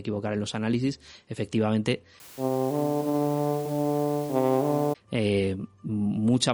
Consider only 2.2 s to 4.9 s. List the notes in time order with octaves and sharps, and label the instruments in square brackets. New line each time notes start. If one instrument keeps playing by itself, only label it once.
[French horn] C3
D3
D3
D3
C3
D3